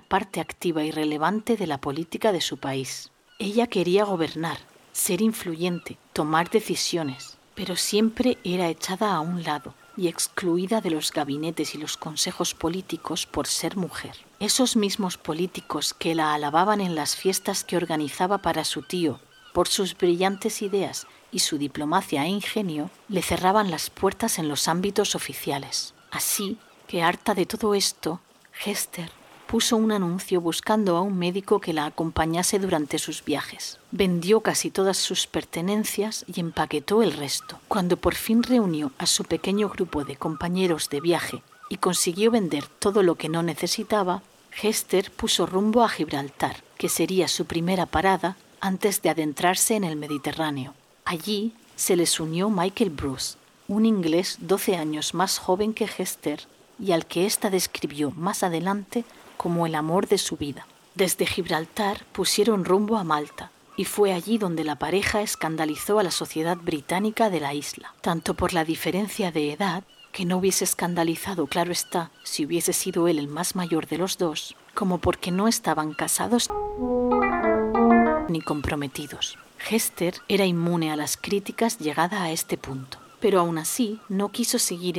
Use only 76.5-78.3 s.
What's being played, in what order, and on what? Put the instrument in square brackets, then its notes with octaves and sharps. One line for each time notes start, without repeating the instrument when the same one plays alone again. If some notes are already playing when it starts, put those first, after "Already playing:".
Already playing: [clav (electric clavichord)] G#4
[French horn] B3
[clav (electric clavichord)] G#4
G4
F4
[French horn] A3 [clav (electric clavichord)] E4
[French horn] A#3 [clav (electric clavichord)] G4
[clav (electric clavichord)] F4
D#4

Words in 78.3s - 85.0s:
ni comprometidos. Hester era inmune a las críticas llegada a este punto, pero aún así no quiso seguir